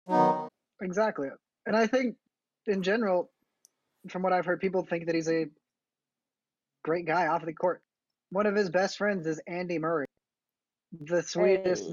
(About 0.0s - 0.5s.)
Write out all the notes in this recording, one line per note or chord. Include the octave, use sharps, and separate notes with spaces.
D#3 F#3 B3 D#4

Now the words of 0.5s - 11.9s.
exactly. And I think, in general, from what I've heard, people think that he's a great guy off the court. One of his best friends is Andy Murray, the sweetest Hey.